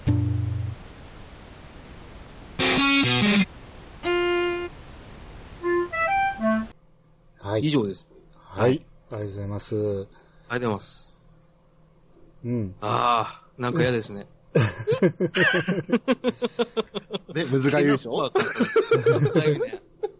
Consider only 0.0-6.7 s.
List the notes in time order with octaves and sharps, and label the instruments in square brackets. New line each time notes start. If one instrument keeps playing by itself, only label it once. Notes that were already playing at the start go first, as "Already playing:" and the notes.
[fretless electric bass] F#2 A#2 D4
[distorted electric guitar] F#3 C4
C#4
B2
G3 G#3
[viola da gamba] F4
[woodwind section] F4
E5
G5
A3